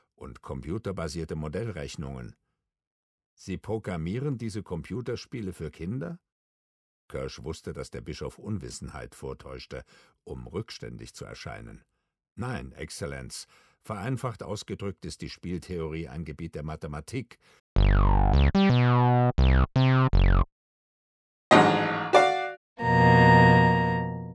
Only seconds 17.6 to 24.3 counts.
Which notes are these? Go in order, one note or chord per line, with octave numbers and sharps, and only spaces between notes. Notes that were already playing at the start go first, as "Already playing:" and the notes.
G1
C#2
G3
B2
C2
C3
F#1
A1 G#2 D#3 F#3 D4 D#5
F#4 D5 F5
F2 B2 A#3 A#5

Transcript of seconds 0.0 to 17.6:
und computerbasierte Modellrechnungen. Sie programmieren diese Computerspiele für Kinder? Kirsch wusste, dass der Bischof Unwissenheit vortäuschte, um rückständig zu erscheinen. Nein, Exzellenz, vereinfacht ausgedrückt ist die Spieltheorie ein Gebiet der Mathematik,